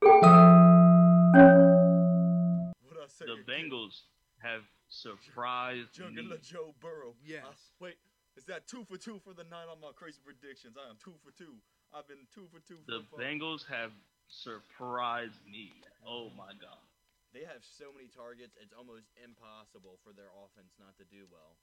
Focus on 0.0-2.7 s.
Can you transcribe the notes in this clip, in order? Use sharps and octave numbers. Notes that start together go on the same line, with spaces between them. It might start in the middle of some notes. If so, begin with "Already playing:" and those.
G#4 A4 G5
F3 E5 D#6
C#4 C#5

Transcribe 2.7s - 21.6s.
What I say? The again. Bengals have surprised me. Joe Burrow. Yes. Uh, wait, is that two for two for the night on my crazy predictions? I am two for two. I've been two for two. The for Bengals have surprised me. Oh my god. They have so many targets; it's almost impossible for their offense not to do well.